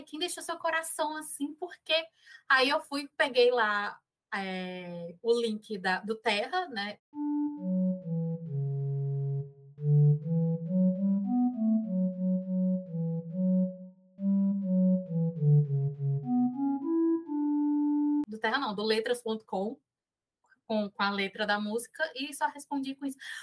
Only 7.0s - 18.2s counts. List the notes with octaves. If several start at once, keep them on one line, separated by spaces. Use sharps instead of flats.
D4
F#3
E3
C#3
D3
E3
F#3
G3
B3
A3
F#3
F#3
F#3
E3
F#3
G3
F#3
E3
D3
C#3
C#3
B3
C#4
E4
D4